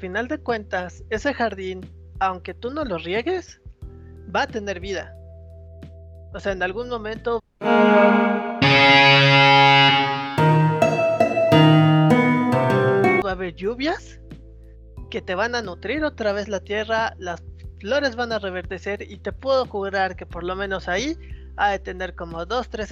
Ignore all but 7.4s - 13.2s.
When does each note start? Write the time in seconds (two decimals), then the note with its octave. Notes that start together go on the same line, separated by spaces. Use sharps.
7.63 G#3 A#3
8.62 C#4 G#4
10.38 D#3
10.82 E5
11.20 E5
11.52 D#3
12.10 B3
12.52 C3
12.70 G3
13.04 F#4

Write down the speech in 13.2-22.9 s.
va a haber lluvias que te van a nutrir otra vez la tierra, las flores van a reverdecer y te puedo jurar que por lo menos ahí ha de tener como dos, tres